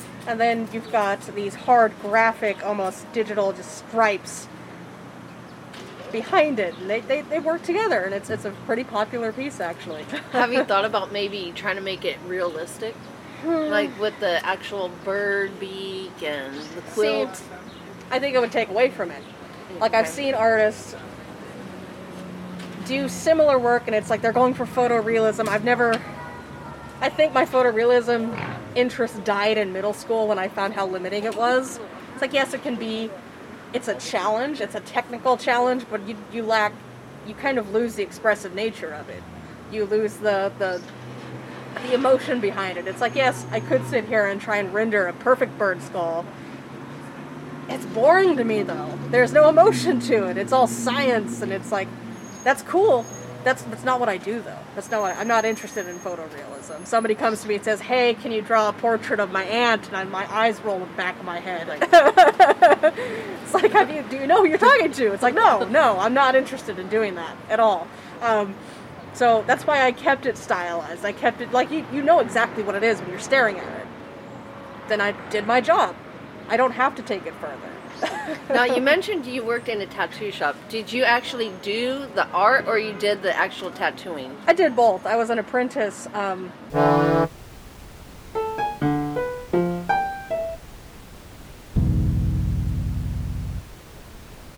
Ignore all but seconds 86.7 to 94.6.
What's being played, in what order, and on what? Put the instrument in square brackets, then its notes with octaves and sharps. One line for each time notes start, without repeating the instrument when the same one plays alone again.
[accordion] D3 E3
[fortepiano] A4
G#5
D3
B4
F3
G5
E5
[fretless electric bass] F#1 B1 E2 G#2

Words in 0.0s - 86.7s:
and then you've got these hard graphic, almost digital, just stripes behind it. And they, they, they work together, and it's, it's a pretty popular piece, actually. Have you thought about maybe trying to make it realistic? Hmm. like with the actual bird beak and the quilt? See, I think it would take away from it. Like, I've seen artists do similar work, and it's like they're going for photorealism. I've never. I think my photorealism interest died in middle school when I found how limiting it was. It's like, yes, it can be. It's a challenge, it's a technical challenge, but you, you lack. You kind of lose the expressive nature of it. You lose the, the the emotion behind it. It's like, yes, I could sit here and try and render a perfect bird skull. It's boring to me though. There's no emotion to it. It's all science and it's like that's cool. That's that's not what I do though. That's not what I'm not interested in photorealism. Somebody comes to me and says, "Hey, can you draw a portrait of my aunt?" and I, my eyes roll in the back of my head. it's like, have you, do you know who you're talking to? It's like, no, no, I'm not interested in doing that at all. Um, so that's why I kept it stylized. I kept it like you, you know exactly what it is when you're staring at it. Then I did my job. I don't have to take it further. now you mentioned you worked in a tattoo shop. Did you actually do the art or you did the actual tattooing? I did both. I was an apprentice. Um,